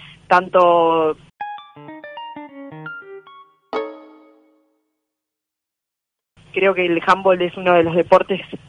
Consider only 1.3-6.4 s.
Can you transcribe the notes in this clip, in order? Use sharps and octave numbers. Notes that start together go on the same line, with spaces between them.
G#5
D6
D3
D#4
D5
A#5
D4
C#4
D#3
F6
G4
C#6
D#4 A4 C#5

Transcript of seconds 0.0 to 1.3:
Tanto